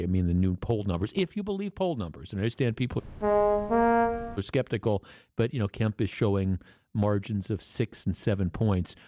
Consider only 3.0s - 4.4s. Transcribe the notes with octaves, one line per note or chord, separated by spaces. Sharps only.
G#3
A#3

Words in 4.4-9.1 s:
are skeptical, but you know, Kemp is showing margins of six and seven points.